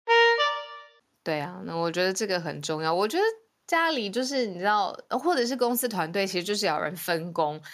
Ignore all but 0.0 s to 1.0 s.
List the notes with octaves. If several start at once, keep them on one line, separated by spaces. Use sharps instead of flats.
A#4
D5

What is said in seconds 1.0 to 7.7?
对啊，那我觉得这个很重要。我觉得。家里就是你知道，或者是公司团队，其实就是有人分工，